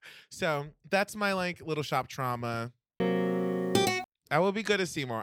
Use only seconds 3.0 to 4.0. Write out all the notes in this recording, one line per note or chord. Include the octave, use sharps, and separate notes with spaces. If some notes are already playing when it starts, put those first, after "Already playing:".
Already playing: C3 F#3 A#3
G4
F#4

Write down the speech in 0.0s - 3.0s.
So that's my like little shop trauma.